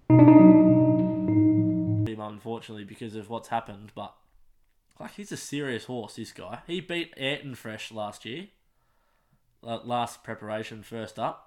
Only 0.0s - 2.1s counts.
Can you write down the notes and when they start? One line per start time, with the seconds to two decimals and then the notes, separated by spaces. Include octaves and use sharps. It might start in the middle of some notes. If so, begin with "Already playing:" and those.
0.10 B2 D#4
0.19 D4
0.28 D#4
0.39 F#3
0.69 B2
0.98 F#3
1.28 A2 D#4
1.58 F3
1.87 A2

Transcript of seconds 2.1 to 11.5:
him unfortunately because of what's happened. But like he's a serious horse. This guy. He beat Ayrton Fresh last year. Last preparation first up.